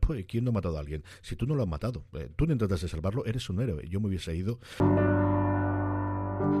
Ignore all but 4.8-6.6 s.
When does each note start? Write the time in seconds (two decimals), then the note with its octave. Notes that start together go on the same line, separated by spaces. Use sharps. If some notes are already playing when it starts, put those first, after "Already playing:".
Already playing: G1 G2 F#3 D4
4.97 D4
6.40 D3 G3